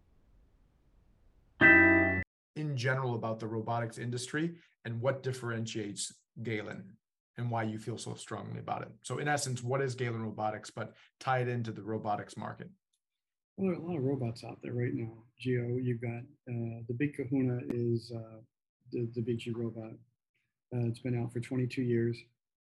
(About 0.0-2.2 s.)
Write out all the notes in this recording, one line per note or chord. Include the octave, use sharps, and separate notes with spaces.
F#2 D#4 E4 G4 E5 A6 B6 E7